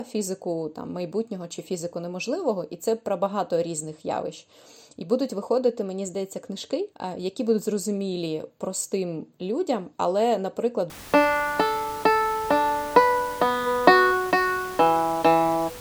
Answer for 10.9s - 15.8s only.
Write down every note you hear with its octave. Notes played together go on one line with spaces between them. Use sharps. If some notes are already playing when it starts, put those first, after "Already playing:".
D4
A4
A4
D4
B4
B3
F#4
F#4
E3
E3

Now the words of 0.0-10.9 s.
фізику там майбутнього чи фізику неможливого, і це про багато різних явищ. І будуть виходити, мені здається, книжки, які будуть зрозумілі простим людям, але, наприклад,